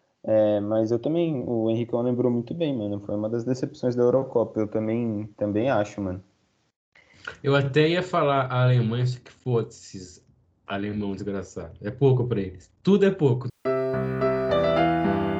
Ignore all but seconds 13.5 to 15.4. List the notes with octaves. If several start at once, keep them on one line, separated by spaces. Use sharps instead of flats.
C3 E5
C2
C3 E5
E2 D5
E5
E3 F5
G2